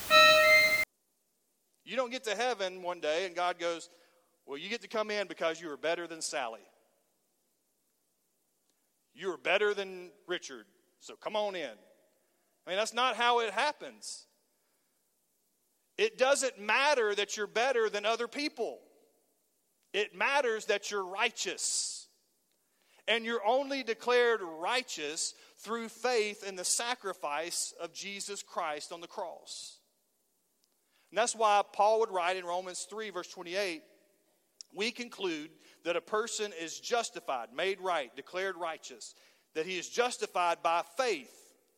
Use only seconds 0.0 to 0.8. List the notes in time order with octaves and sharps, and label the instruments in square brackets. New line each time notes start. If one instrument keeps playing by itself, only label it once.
[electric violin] D#5 E6
C7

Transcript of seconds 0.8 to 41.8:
You don't get to heaven one day and God goes, Well, you get to come in because you are better than Sally. You are better than Richard, so come on in. I mean, that's not how it happens. It doesn't matter that you're better than other people, it matters that you're righteous. And you're only declared righteous through faith in the sacrifice of Jesus Christ on the cross. And that's why Paul would write in Romans 3, verse 28 we conclude that a person is justified, made right, declared righteous, that he is justified by faith